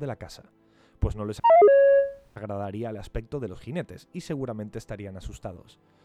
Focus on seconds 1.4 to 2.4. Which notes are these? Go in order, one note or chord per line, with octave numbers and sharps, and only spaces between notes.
A#5
E5
F5
G#4
C#5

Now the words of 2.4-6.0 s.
agradaría el aspecto de los jinetes y seguramente estarían asustados.